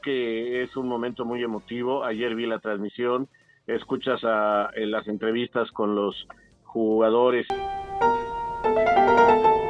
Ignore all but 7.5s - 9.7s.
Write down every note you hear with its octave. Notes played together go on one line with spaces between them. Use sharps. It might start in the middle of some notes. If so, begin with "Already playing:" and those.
Already playing: G4 G5
A#4 A#5
A4 A5
E5
F5
G4 G5
A#4 A#5
A#4 A#5
A4 A5
A4 A5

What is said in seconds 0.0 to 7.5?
que es un momento muy emotivo. Ayer vi la transmisión, escuchas a, en las entrevistas con los jugadores